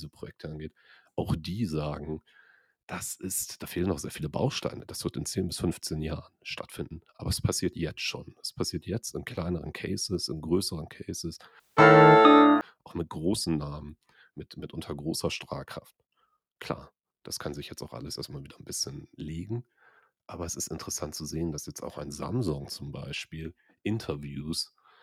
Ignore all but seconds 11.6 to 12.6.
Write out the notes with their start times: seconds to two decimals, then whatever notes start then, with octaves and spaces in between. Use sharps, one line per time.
11.78 A2 D#3 E4 A4 F5
12.25 D4 D#6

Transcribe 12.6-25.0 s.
auch mit großen Namen, mit mitunter großer Strahlkraft. Klar, das kann sich jetzt auch alles erst mal wieder 'n bisschen legen, aber es ist interessant zu sehen, dass jetzt auch ein Samsung zum Beispiel Interviews